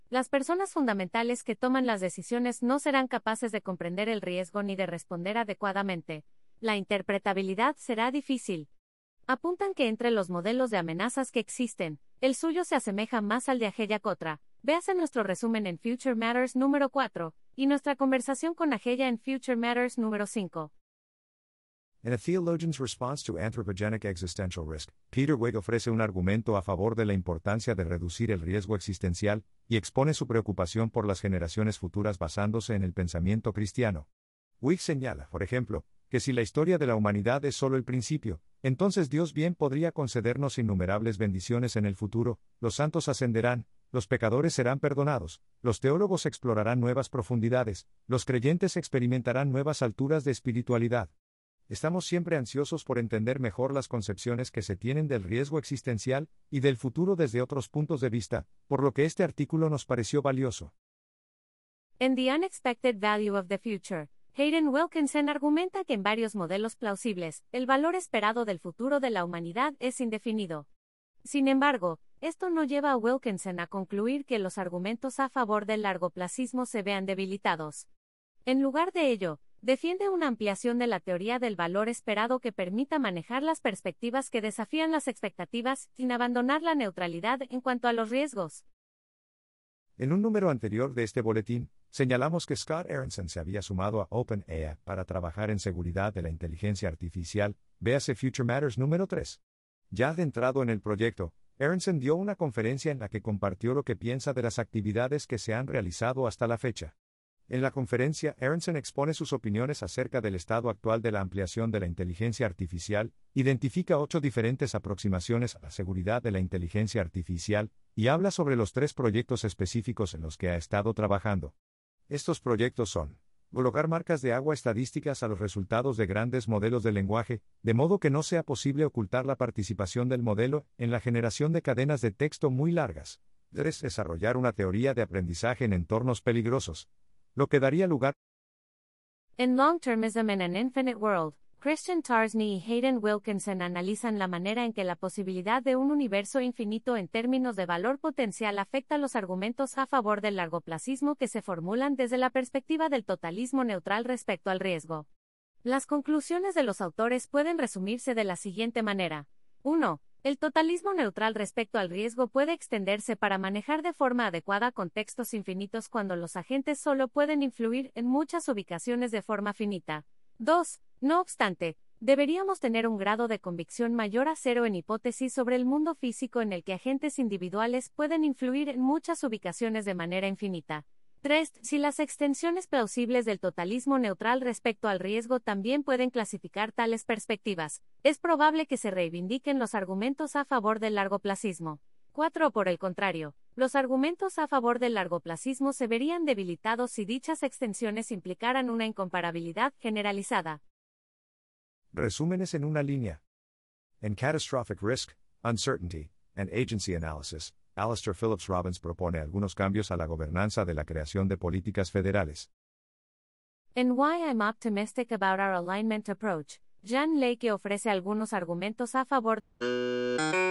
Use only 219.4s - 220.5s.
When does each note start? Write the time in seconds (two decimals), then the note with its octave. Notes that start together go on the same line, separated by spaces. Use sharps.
219.61 B2
220.18 D#3
220.33 F#3